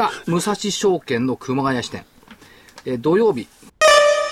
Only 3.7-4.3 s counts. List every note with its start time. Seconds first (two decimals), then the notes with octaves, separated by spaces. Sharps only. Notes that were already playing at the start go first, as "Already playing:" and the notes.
3.81 D#5
3.88 D5